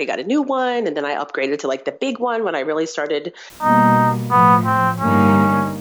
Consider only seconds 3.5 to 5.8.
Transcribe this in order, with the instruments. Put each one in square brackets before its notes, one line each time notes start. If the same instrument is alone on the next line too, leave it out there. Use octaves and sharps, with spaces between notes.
[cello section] B2 G3 A#3 [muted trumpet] D#4
[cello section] A2 F3 A3 [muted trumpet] B3
[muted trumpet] C4
[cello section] G2 D3 G3 A#3 D#4 [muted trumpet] C#4